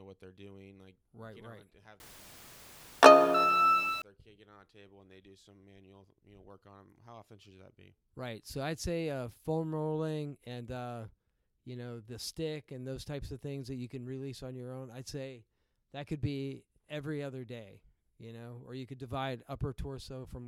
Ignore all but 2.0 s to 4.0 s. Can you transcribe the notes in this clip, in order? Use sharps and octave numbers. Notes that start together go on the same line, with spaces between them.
C#3 F3 D#5
E6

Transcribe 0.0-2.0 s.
what they're doing, like right right have